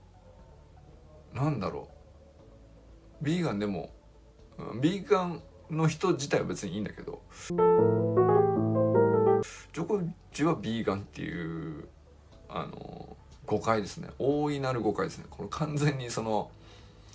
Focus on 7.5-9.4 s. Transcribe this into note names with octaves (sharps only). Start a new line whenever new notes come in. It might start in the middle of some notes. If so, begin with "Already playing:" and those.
Already playing: F3
A4
A2 A#4
B4
E3 F#4
G#4
G4
A2
C5
G3 A#4
A4
G4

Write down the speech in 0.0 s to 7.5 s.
なんだろう。ビーガンでもビーガンの人自体は別にいいんだけど